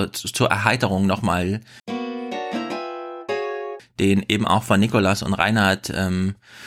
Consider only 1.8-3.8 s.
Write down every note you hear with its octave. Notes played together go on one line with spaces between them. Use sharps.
A#3 B3 F#4
D4 F#4 A#4 C#5
D2 A#3 E4 C5 A#5
F4 B4 E5 G5 G#5
F#4 G#4 C#5 F5 G#5